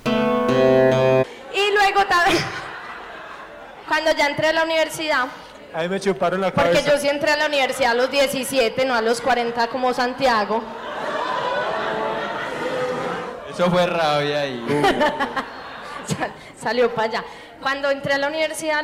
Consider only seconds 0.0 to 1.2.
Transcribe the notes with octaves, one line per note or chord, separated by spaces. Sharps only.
A3 B3
C3
C3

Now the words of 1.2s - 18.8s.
Y luego también, cuando ya entré a la universidad, Ahí me chuparon la porque cabeza. yo sí entré a la universidad a los 17, no a los 40 como Santiago. Eso fue rabia ahí. Sal- salió para allá. Cuando entré a la universidad,